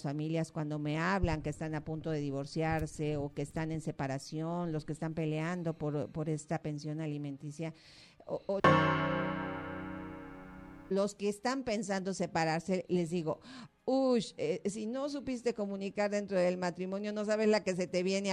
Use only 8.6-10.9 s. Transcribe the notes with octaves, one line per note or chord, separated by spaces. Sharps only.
F#2 D#3 C5 C#6 A6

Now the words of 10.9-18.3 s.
los que están pensando separarse, les digo, uy, eh, si no supiste comunicar dentro del matrimonio, no sabes la que se te viene